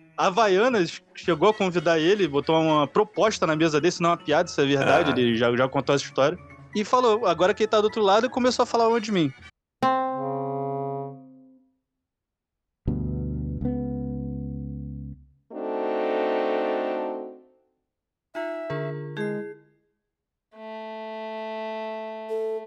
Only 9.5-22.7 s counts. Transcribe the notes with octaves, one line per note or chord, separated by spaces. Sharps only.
C4
C#3
D2 G2 B2
C#2 B3
A3 C4 D4 D#4 F#4 A4
D#4 F4 E5
D3 F4 G#4 A#4
G#3 E4 G#4 C7
A3
A4